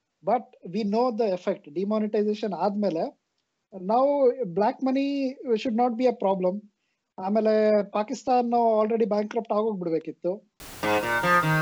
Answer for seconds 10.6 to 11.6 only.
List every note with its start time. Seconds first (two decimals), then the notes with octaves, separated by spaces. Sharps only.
10.83 G#2
11.03 A#2
11.23 F3
11.43 D#3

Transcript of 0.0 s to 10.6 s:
but we know the effect demonetization ಆದ್ಮೇಲೆ now black money should not be a problem ಆಮೇಲೆ Pakistan already bankrupt ಆಗೋಗ್ಬಿಡ್ಬೇಕಿತ್ತು